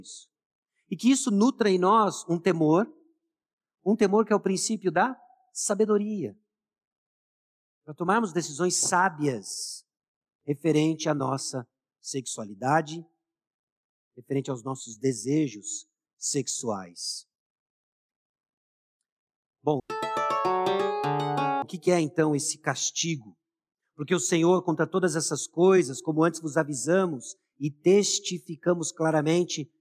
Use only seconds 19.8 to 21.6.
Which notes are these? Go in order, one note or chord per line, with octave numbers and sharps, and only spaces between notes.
A4
E5
D5
C#5
F#3
G3
G#4
D3
F#5
C#4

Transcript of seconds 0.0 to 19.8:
isso. E que isso nutra em nós um temor, um temor que é o princípio da sabedoria. Para tomarmos decisões sábias referente à nossa sexualidade, referente aos nossos desejos sexuais. Bom,